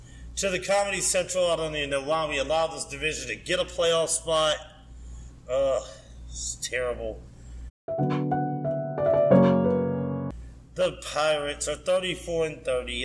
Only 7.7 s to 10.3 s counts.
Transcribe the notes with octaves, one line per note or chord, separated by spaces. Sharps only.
E5
D3 F#3 B3 D4 F#5
F#5
E5
D5
E5
D5
F#2 C#3 F#3 A#3 C#5
B4